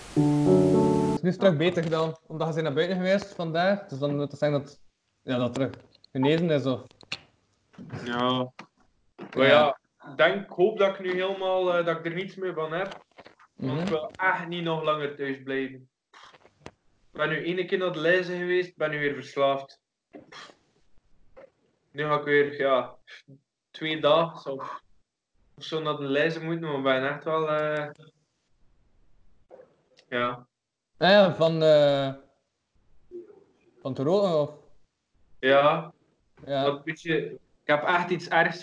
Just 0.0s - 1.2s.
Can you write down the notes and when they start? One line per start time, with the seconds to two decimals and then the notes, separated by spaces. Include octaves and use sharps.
0.16 D3
0.46 F#2
0.74 A3